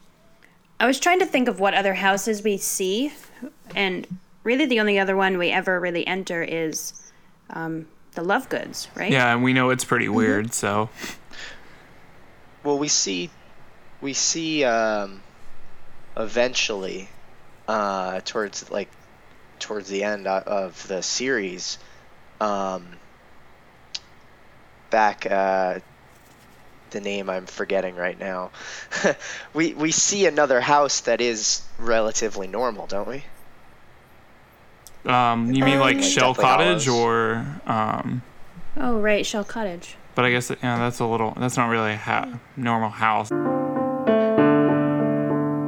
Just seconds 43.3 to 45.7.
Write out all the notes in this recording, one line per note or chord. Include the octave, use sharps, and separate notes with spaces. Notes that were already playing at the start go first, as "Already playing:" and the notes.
Already playing: D3 F4
C4
C4
A3
D3
D3
A3
D3